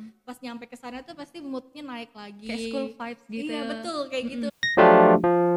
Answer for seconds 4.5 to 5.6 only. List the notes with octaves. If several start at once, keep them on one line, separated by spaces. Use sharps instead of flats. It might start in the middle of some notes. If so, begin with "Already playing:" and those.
A#6
F3 F#3 A3 D4 F4 G4
F3